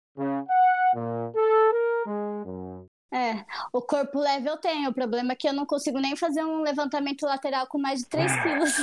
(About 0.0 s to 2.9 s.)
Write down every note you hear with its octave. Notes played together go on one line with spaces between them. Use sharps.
C#3
F#5
A#2
A4
A#4
G#3
F#2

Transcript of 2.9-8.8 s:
É, o corpo leve eu tenho, o problema é que eu não consigo nem fazer um levantamento lateral com mais de 3 quilos.